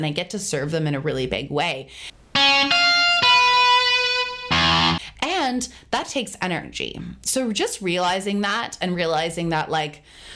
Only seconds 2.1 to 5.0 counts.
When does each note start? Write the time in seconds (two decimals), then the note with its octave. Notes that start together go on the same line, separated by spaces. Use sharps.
2.36 C#4
2.72 F5
3.23 B4
4.52 E2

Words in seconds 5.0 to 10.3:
And that takes energy. So just realizing that and realizing that, like,